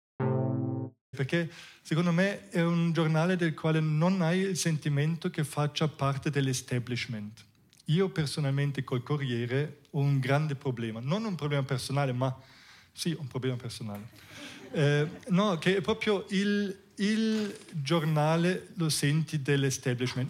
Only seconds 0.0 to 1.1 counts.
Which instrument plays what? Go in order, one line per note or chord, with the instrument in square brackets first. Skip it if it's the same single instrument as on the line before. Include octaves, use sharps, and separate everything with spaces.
[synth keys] A2 C3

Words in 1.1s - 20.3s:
perché secondo me è un giornale del quale non hai il sentimento che faccia parte dell'establishment. Io personalmente col Corriere ho un grande problema, non un problema personale, ma sì, un problema personale. Eh, no, che è proprio il, il, giornale, lo senti, dell'establishment.